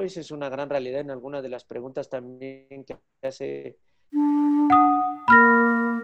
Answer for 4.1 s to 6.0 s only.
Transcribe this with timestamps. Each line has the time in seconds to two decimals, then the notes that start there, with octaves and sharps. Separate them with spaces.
4.13 D4
4.70 F#5 D#6
5.28 A#3 B5 F6 A#6